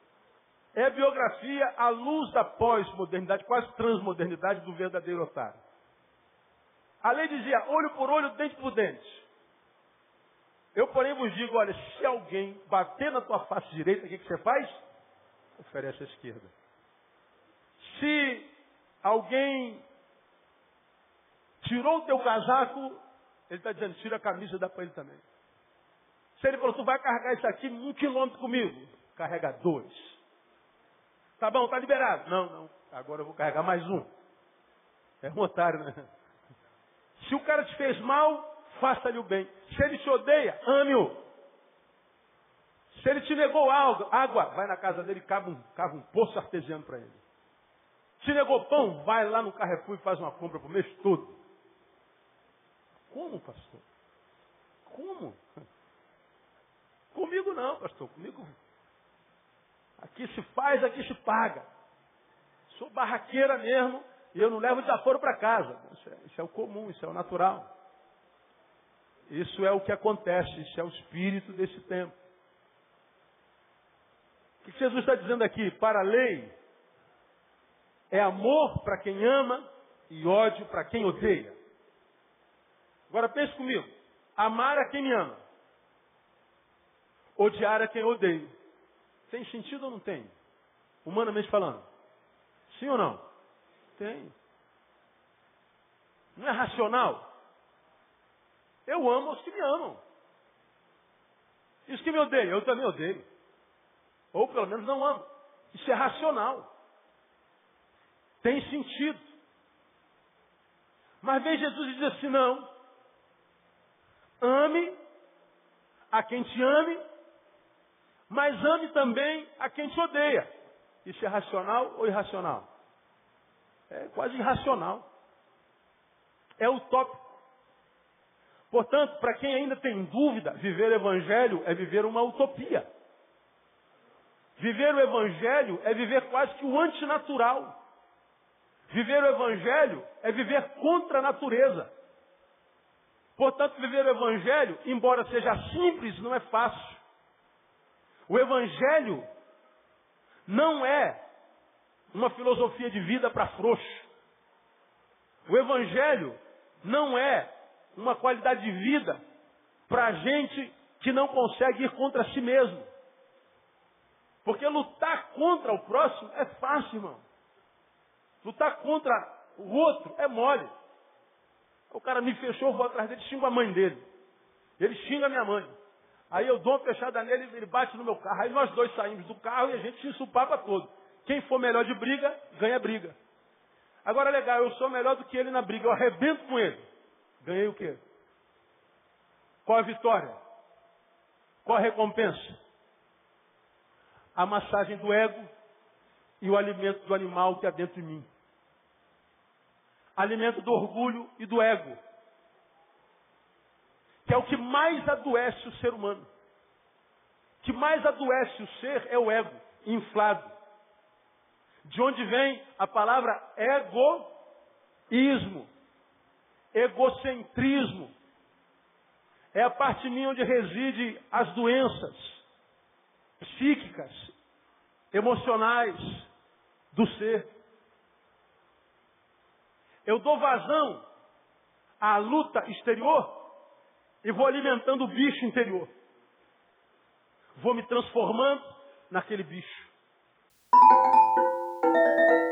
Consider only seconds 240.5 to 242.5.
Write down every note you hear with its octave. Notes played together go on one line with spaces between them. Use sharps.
B5
A5
F4 C5 G5
G5
A5
F4 C5
E4 B4 G5
E5
D5
E5
E4 B4 F5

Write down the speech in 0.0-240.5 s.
É a biografia à luz da pós-modernidade, quase transmodernidade do verdadeiro otário. A lei dizia olho por olho, dente por dente. Eu, porém, vos digo, olha, se alguém bater na tua face direita, o que, que você faz? Oferece a esquerda. Se alguém tirou o teu casaco, ele está dizendo, tira a camisa e dá para ele também. Se ele falou, tu vai carregar isso aqui um quilômetro comigo, carrega dois. Tá bom, tá liberado. Não, não. Agora eu vou carregar mais um. É um otário, né? Se o cara te fez mal, faça-lhe o bem. Se ele te odeia, ame-o. Se ele te negou algo, água, vai na casa dele e cava um, cava um poço artesiano para ele. Te negou pão, vai lá no Carrefour e faz uma compra para o mês todo. Como, pastor? Como? Comigo não, pastor. Comigo. Aqui se faz, aqui se paga. Sou barraqueira mesmo e eu não levo desaforo para casa. Isso é, isso é o comum, isso é o natural. Isso é o que acontece, isso é o espírito desse tempo. O que Jesus está dizendo aqui? Para a lei, é amor para quem ama e ódio para quem odeia. Agora pense comigo. Amar a quem me ama. Odiar a quem odeia. Tem sentido ou não tem? Humanamente falando. Sim ou não? Tem. Não é racional? Eu amo os que me amam. E os que me odeiam, eu também odeio. Ou pelo menos não amo. Isso é racional. Tem sentido. Mas vem Jesus e diz assim, não. Ame a quem te ame, mas ame também a quem te odeia. Isso é racional ou irracional? É quase irracional. É utópico. Portanto, para quem ainda tem dúvida, viver o Evangelho é viver uma utopia. Viver o Evangelho é viver quase que o antinatural. Viver o Evangelho é viver contra a natureza. Portanto, viver o Evangelho, embora seja simples, não é fácil. O Evangelho não é uma filosofia de vida para frouxo. O Evangelho não é uma qualidade de vida para gente que não consegue ir contra si mesmo. Porque lutar contra o próximo é fácil, irmão. Lutar contra o outro é mole. O cara me fechou, eu vou atrás dele, xingo a mãe dele. Ele xinga a minha mãe. Aí eu dou uma fechada nele, ele bate no meu carro. Aí nós dois saímos do carro e a gente se ensupava todo. Quem for melhor de briga, ganha briga. Agora legal, eu sou melhor do que ele na briga, eu arrebento com ele. Ganhei o quê? Qual a vitória? Qual a recompensa? A massagem do ego e o alimento do animal que há dentro de mim. Alimento do orgulho e do ego. Que é o que mais adoece o ser humano. O que mais adoece o ser é o ego, inflado. De onde vem a palavra egoísmo egocentrismo. É a parte minha onde reside as doenças psíquicas, emocionais do ser. Eu dou vazão à luta exterior e vou alimentando o bicho interior. Vou me transformando naquele bicho.